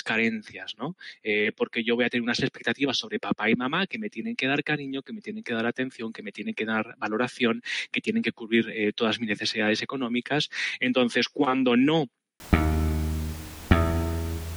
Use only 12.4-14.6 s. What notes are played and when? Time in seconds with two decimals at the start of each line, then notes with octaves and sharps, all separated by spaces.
12.53 D#2
13.71 E2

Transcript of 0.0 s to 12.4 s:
carencias, ¿no? Eh, porque yo voy a tener unas expectativas sobre papá y mamá que me tienen que dar cariño, que me tienen que dar atención, que me tienen que dar valoración, que tienen que cubrir eh, todas mis necesidades económicas. Entonces, cuando no